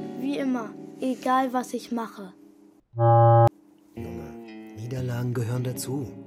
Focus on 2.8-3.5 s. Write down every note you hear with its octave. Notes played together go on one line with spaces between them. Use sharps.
A#2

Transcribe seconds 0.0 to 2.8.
wie immer. Egal was ich mache.